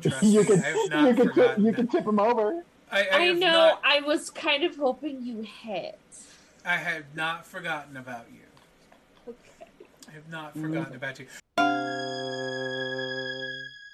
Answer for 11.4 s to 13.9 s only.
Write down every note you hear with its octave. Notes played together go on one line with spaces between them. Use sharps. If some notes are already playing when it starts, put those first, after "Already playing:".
C3 D4 F5 F#5 G#6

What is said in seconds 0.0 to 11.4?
Trust you me, can I have you can tip, you can tip him over. I, I, I, know. Not, I was kind of hoping you had. I have not forgotten about you. Okay. I have not forgotten about you.